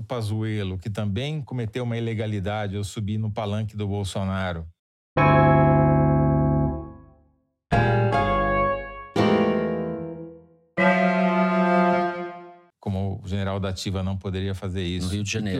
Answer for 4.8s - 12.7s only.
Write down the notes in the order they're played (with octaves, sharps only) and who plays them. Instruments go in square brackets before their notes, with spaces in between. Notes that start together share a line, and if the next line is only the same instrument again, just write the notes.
[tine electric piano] G1 D2 C4 E4 G#5 C#6
[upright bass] A#2 [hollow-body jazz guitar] G3 G#3 F5
[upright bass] G1 [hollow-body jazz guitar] G#4 F5 [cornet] C#5
[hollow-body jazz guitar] E2 A3 [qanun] E3 F3 A#4 [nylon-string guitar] G#3 G4
[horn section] F3 [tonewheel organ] F#3 E5